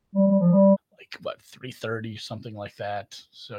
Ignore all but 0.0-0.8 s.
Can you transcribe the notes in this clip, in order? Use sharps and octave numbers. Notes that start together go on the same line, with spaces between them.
G3
G3
F3
G3